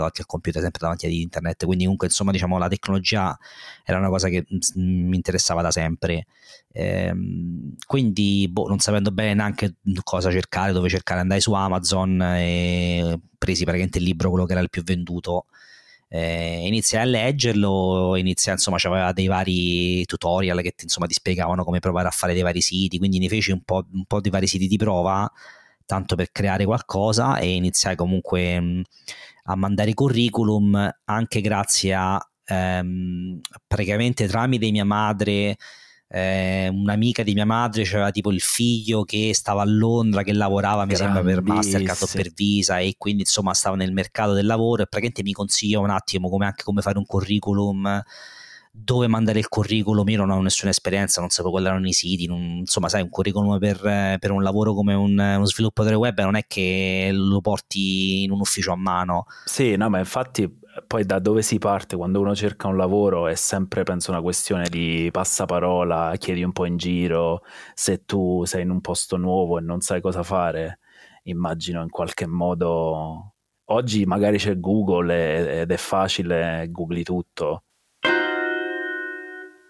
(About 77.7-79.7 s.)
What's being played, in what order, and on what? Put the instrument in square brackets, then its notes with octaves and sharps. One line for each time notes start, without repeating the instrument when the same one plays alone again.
[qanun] D#4 F4 A#5 [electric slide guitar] F#4 C5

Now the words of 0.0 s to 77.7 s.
davanti al computer, sempre davanti ad internet, quindi comunque insomma diciamo la tecnologia era una cosa che mi interessava da sempre. Ehm, quindi boh, non sapendo bene neanche cosa cercare, dove cercare, andai su Amazon e presi praticamente il libro, quello che era il più venduto eh, iniziai a leggerlo, iniziai, insomma, c'aveva dei vari tutorial che insomma, ti spiegavano come provare a fare dei vari siti, quindi ne feci un po', un po di vari siti di prova, tanto per creare qualcosa e iniziai comunque mh, a mandare curriculum anche grazie a ehm, praticamente tramite mia madre eh, un'amica di mia madre aveva tipo il figlio che stava a Londra che lavorava mi sembra per Mastercard o per Visa e quindi insomma stava nel mercato del lavoro e praticamente mi consiglia un attimo come anche come fare un curriculum dove mandare il curriculum, io non ho nessuna esperienza, non sapevo quali erano i siti, non, insomma sai un curriculum per, per un lavoro come un, uno sviluppatore web non è che lo porti in un ufficio a mano. Sì, no, ma infatti poi da dove si parte quando uno cerca un lavoro è sempre penso una questione di passaparola, chiedi un po' in giro, se tu sei in un posto nuovo e non sai cosa fare, immagino in qualche modo oggi magari c'è Google ed è facile, googli tutto.